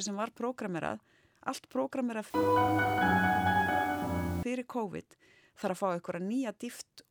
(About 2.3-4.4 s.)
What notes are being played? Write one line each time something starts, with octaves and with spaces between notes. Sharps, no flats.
G#2 B4 B5
F#5 F#6
G#2
F#5 F#6
F#6
F#2 G#5 G#6
F#5 F#6
F#2
G#5 G#6
D4 F#5 F#6
F2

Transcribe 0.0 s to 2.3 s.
sem var prógramerað, allt prógramerað